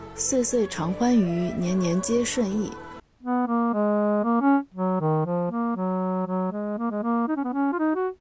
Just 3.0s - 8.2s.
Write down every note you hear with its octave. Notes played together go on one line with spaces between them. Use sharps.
B3
A#3
G#3
A#3
C#4
F#3
D#3
F3
A#3
F#3
F#3
G#3
A#3
G#3
A#3
D#4
C#4
B3
C#4
F4
D#4
F#4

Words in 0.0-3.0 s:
岁岁常欢愉，年年皆顺意。